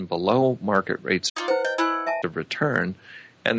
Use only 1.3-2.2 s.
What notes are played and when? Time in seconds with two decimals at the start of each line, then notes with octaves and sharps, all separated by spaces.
1.36 D#4 F4 D5
1.48 E4 B4 C5 F#5
1.65 D#5 G5
1.78 E4 F#5 G#5 F#6
2.07 E5 G#5 A5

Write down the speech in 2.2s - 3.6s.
of return, and